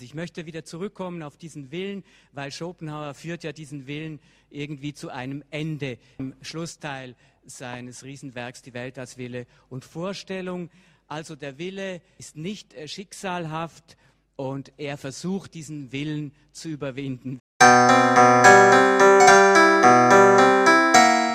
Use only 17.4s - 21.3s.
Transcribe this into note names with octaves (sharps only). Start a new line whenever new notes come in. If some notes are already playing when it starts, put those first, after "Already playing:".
B2 G5 A5
C4
B2
G3 F#5 G#5
C4
G3
F#5
G3 F5 G5
E4
B2
G3
C4
E4
A#3 E5 F#5